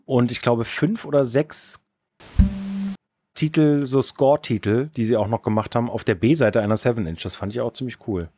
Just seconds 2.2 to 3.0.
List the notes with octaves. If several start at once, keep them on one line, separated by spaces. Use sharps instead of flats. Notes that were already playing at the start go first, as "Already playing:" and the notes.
G3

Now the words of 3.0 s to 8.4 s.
Titel, so Score-Titel, die sie auch noch gemacht haben, auf der B-Seite einer 7-Inch. Das fand ich auch ziemlich cool.